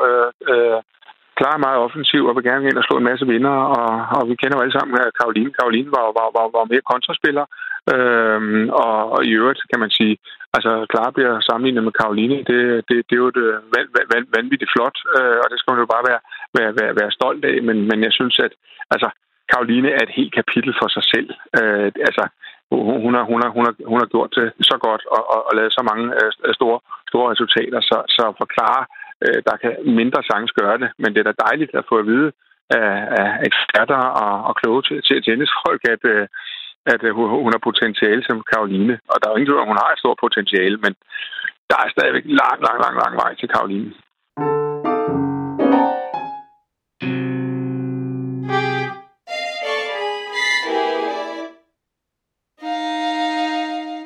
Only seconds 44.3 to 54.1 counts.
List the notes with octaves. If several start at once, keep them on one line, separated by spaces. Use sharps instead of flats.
D3 A4
D#4 A4 F5 D6
F#1
A#3 B3 C#4 D#4 G4
C5 D5 F#5 G5 A5 A#5
G#5
C3 F#3
G4 G#4
D#5 F5
A4 D5 F5 A5 C#6
G#4 B5
B5 A6 B6 C7
A#3 E4 G4 G#4 B4
E4 D5
D#4 F5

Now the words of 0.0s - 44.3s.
Øh, øh, Clara er meget offensiv og vil gerne ind og slå en masse vinder, og, og vi kender jo alle sammen Karoline. Karoline var, var, var, var mere kontraspiller, øh, og, og i øvrigt kan man sige, altså Clara bliver sammenlignet med Karoline. Det, det, det er jo det øh, van, vanvittigt flot, øh, og det skal man jo bare være, være, være, være stolt af, men, men jeg synes, at altså, Karoline er et helt kapitel for sig selv. Øh, altså, hun har, hun, har, hun, har, hun har gjort det så godt og, og, og lavet så mange øh, store, store resultater, så, så forklare øh, der kan mindre chance gøre det, men det er da dejligt at få at vide af, af eksperter og, og kloge til, til tennisfolk, at, øh, at øh, hun har potentiale som Karoline. Og der er jo ingen tvivl om, hun har et stort potentiale, men der er stadigvæk lang, lang, lang, lang vej til Karoline.